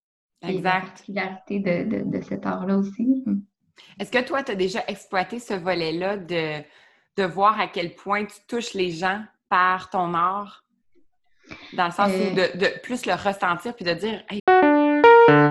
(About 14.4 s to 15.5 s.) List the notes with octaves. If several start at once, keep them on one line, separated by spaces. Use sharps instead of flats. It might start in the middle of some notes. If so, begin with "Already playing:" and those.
F#4
D4
A#4
D3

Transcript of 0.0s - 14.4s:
Exact. La particularité de, de, cet art-là aussi. Est-ce que toi, tu as déjà exploité ce volet-là de, de voir à quel point tu touches les gens par ton art? Dans le sens où euh. de, de, plus le ressentir puis de dire Hey,